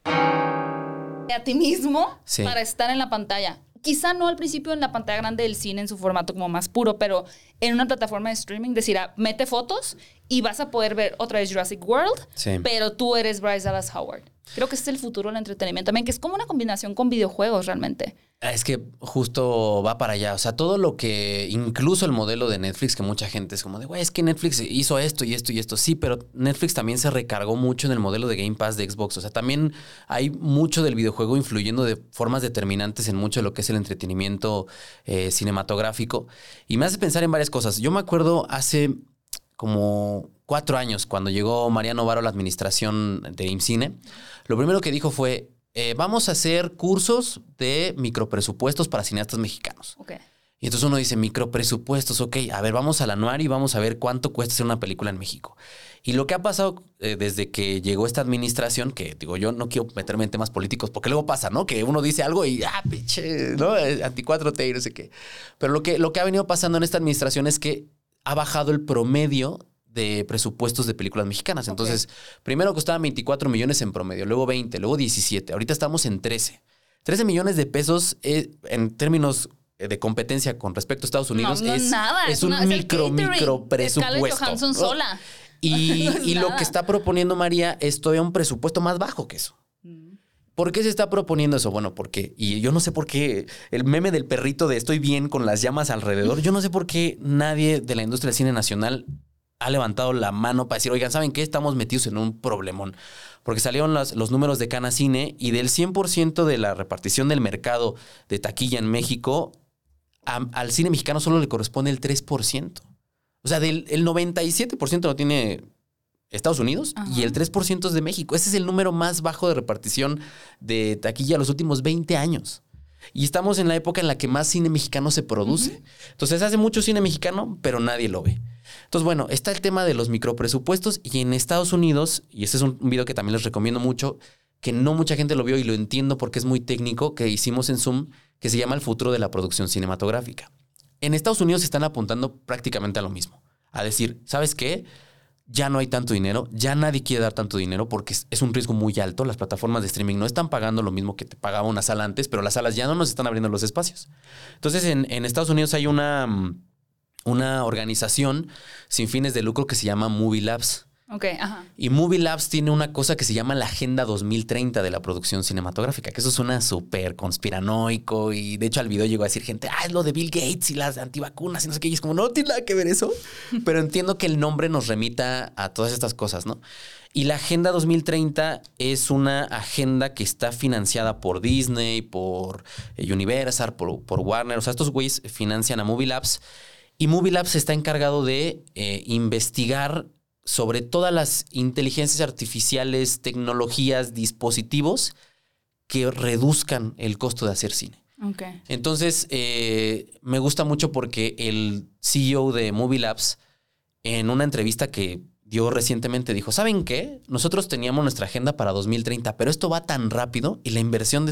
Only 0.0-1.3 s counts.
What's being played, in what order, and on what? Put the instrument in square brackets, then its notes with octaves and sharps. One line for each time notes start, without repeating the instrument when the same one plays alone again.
[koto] D#3 E3 G3 C#4 D#4